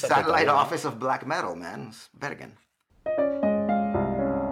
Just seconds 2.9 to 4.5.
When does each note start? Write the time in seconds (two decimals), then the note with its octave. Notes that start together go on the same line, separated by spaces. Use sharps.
3.06 D#5
3.17 C#4 D5
3.43 G#3 D#5
3.68 G#3 F5
3.94 C2
4.19 C#4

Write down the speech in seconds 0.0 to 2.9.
the satellite Dalai Lama? office of black metal, man. It's Bergen.